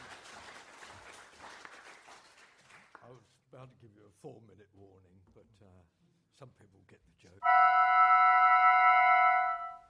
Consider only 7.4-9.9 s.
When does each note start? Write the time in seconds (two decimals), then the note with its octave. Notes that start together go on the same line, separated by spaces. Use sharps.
7.44 F5 F#5 B5 E6